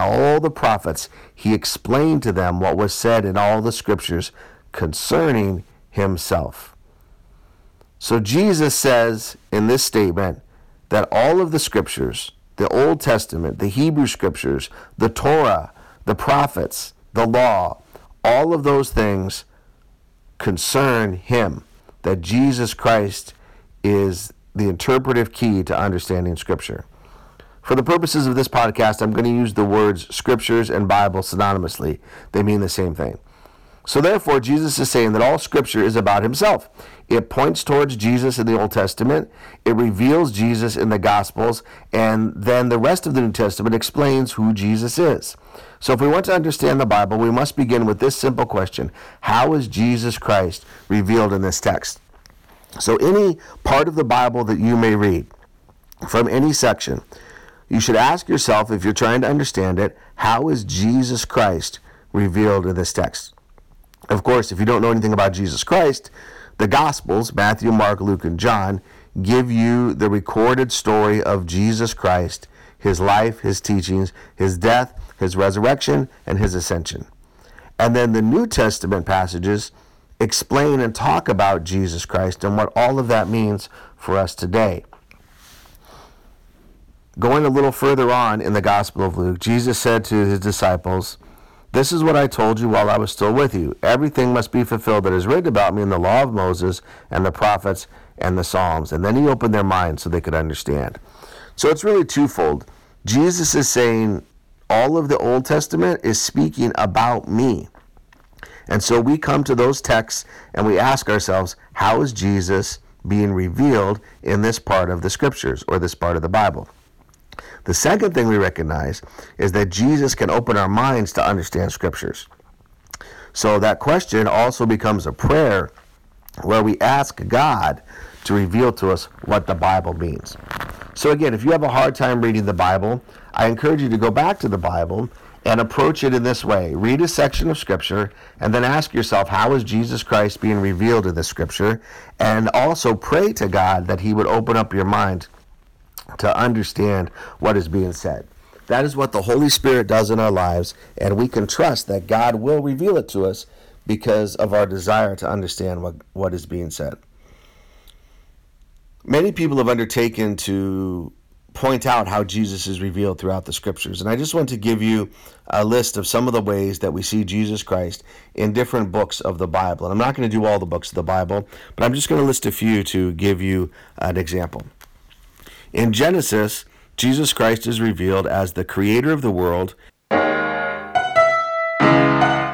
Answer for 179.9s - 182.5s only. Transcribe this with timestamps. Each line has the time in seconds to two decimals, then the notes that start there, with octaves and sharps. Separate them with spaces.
180.11 D#2 D#3 G#3 C#5
180.95 F#5
181.16 E5
181.80 C#2 C#3 E3 G#3
182.21 F#5